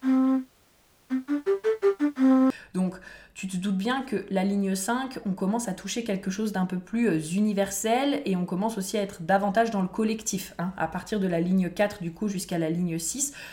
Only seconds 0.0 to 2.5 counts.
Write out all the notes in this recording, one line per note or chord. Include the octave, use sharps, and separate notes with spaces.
C4
C4
D4
G4
A4
G4
D4
C4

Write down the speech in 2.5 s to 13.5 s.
donc tu te doutes bien que la ligne 5, on commence à toucher quelque chose d'un peu plus euh, universel et on commence aussi à être davantage dans le collectif. Hein. À partir de la ligne 4 du coup jusqu'à la ligne 6,